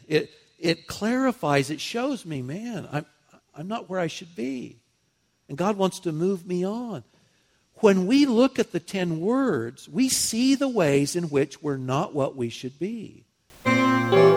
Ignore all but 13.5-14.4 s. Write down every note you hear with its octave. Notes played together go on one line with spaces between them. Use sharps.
A#2 C4
E3 G3 F4 G4 C#5